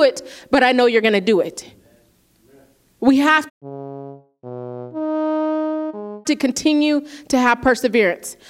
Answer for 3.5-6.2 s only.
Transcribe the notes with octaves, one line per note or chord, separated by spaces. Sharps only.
C#3
B2
D#4
G#3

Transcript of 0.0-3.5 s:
it, but I know you're going to do it. We have